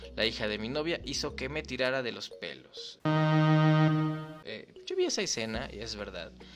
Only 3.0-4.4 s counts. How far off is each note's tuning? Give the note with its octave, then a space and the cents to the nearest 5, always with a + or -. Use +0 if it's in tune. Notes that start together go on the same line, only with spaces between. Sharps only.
D#3 -5